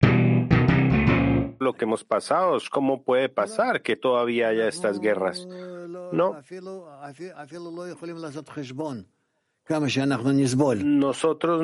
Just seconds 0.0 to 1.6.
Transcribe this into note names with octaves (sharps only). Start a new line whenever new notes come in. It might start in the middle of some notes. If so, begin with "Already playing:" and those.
B2 E3 G3
B2 D#3
C3 E3 G3
C#2 F#3 A3
C#2 A#2 F3 C#4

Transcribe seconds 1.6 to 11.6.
lo que hemos pasado, ¿cómo puede pasar que todavía haya estas guerras? No. Nosotros